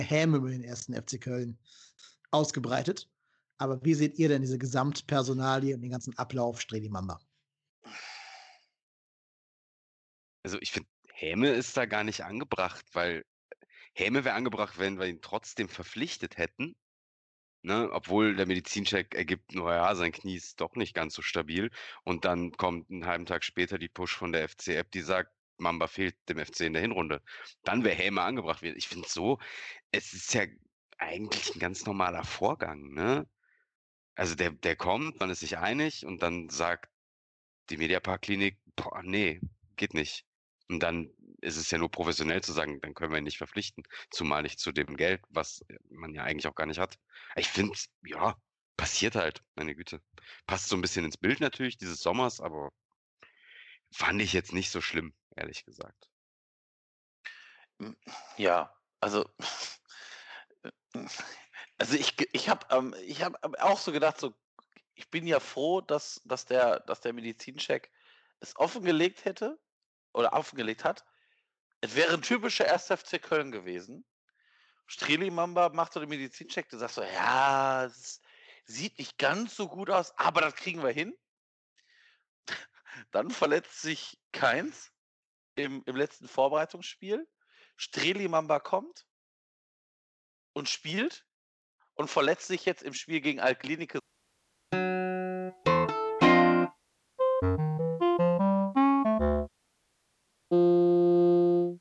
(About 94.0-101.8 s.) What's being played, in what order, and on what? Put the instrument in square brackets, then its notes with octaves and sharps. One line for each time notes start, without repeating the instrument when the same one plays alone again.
[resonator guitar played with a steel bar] F#3
E2 A4 C5
A4
F3 C4 D4 F4 D#5
[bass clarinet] C5
F#2
D#3
E3
F4
F3
G3
C#4
A3
D2
[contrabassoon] F3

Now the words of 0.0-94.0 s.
Häme über den ersten FC Köln ausgebreitet. Aber wie seht ihr denn diese Gesamtpersonalie und den ganzen Ablauf Streli Mamba? Also ich finde, Häme ist da gar nicht angebracht, weil Häme wäre angebracht, wenn wir ihn trotzdem verpflichtet hätten. Ne, obwohl der Medizincheck ergibt, naja, sein Knie ist doch nicht ganz so stabil. Und dann kommt einen halben Tag später die Push von der FC-App, die sagt, Mamba fehlt dem FC in der Hinrunde. Dann wäre Häme angebracht. Ich finde so, es ist ja eigentlich ein ganz normaler Vorgang. Ne? Also der, der kommt, man ist sich einig und dann sagt die Mediapark-Klinik, boah, nee, geht nicht. Und dann ist es ja nur professionell zu sagen, dann können wir ihn nicht verpflichten. Zumal nicht zu dem Geld, was man ja eigentlich auch gar nicht hat. Ich finde, ja, passiert halt, meine Güte. Passt so ein bisschen ins Bild natürlich dieses Sommers, aber fand ich jetzt nicht so schlimm, ehrlich gesagt. Ja, also also ich ich habe ähm, ich habe auch so gedacht so ich bin ja froh, dass dass der dass der Medizincheck es offengelegt hätte oder offengelegt hat. Es wäre ein typischer 1. FC Köln gewesen. Streli Mamba macht so den Medizincheck, du sagst so, ja, es sieht nicht ganz so gut aus, aber das kriegen wir hin. Dann verletzt sich Keins im, im letzten Vorbereitungsspiel. Streli Mamba kommt und spielt und verletzt sich jetzt im Spiel gegen Altklinike